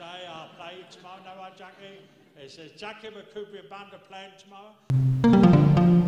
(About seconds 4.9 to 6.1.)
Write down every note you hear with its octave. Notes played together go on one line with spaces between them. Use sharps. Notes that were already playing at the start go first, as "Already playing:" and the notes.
Already playing: C3
A#3
G3
F3
D3
F3